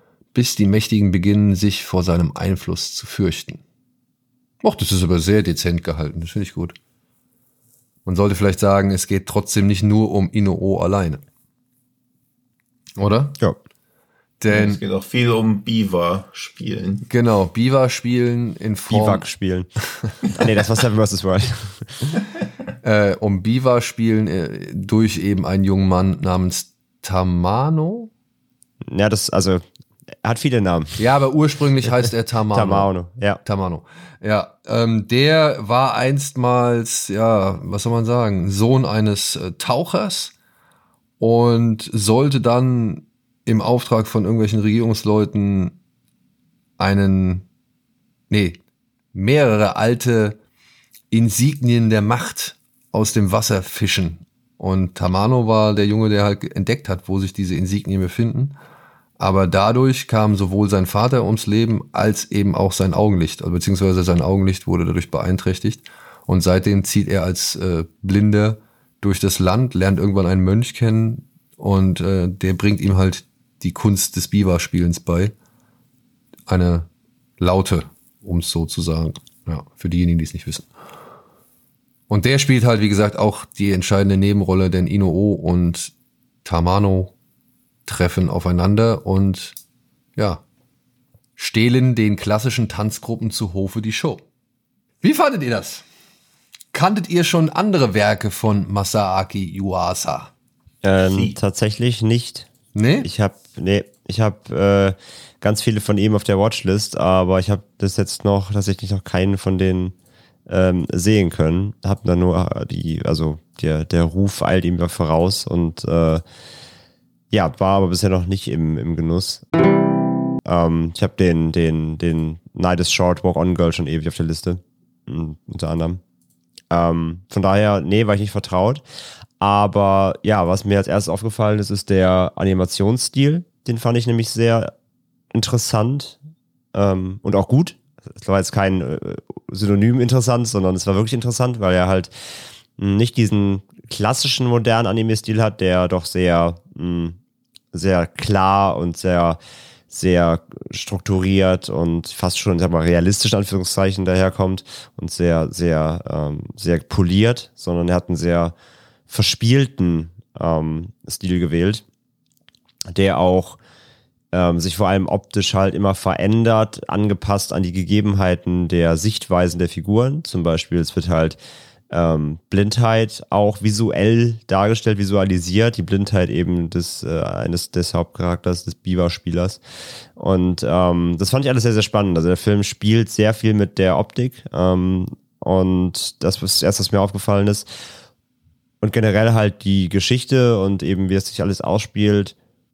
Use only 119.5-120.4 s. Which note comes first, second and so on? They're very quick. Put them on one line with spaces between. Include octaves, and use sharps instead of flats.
E3 C3 G3